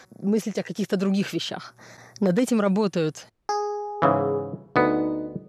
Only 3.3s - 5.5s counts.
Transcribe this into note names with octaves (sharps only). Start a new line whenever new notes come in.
G#4
G#2 C#3 E3
D2 B3 D#4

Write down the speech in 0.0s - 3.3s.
мыслить о каких-то других вещах. Над этим работают.